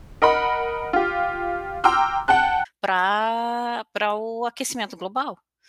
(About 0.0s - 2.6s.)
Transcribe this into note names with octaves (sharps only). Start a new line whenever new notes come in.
A#4 D#5 F#5 B5
F4 G4
G5 A#5 C6 D6 E6 F6
F#5 G5 A5 F#6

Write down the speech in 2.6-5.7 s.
para o aquecimento global.